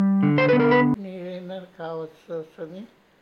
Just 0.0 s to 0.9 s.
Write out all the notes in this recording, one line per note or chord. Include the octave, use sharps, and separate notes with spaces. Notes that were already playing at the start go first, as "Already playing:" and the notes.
Already playing: G3
D3
C5
B3 B4
A#4
B4